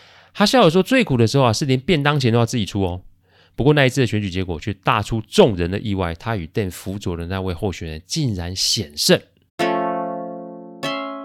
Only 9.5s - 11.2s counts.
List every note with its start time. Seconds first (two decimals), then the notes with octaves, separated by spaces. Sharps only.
9.59 F3 A3 C#4
10.83 C#4 E5 C6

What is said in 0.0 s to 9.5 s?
他笑着说，最苦的时候啊，是连便当钱都要自己出哦。不过那一次的选举结果却大出众人的意外，他与 Dan 辅佐的那位候选人竟然险胜，